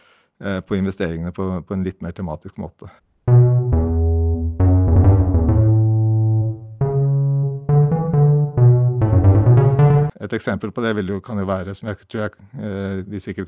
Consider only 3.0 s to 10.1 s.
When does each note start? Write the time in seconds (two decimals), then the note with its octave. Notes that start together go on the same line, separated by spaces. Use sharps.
3.28 B2
3.72 E2
4.60 F#2
4.88 E2
4.96 F#2
5.04 G2
5.20 F#2
5.34 E2
5.48 A2
6.81 C#3
7.69 D3
7.91 E3
8.13 D3
8.57 B2
9.01 A2
9.12 F#2
9.24 G2
9.34 A2
9.46 B2
9.57 C#3
9.79 D3
9.90 D3